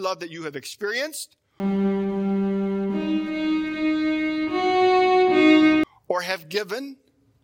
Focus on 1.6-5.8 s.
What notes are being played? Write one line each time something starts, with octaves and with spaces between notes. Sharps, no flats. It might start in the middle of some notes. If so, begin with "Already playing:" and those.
Already playing: G3
G3
D#4
D#4
D#4
F#4
D#4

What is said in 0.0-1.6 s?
love that you have experienced